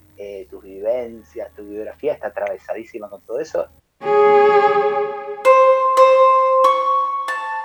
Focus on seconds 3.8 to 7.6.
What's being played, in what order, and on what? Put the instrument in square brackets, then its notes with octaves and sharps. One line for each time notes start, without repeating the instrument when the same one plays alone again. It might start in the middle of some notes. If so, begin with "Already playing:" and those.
[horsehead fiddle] G#4 C#5
[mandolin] C5
C5
C#6
A5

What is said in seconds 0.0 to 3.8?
eh, tus vivencias, tu biografía está atravesadísima con todo eso.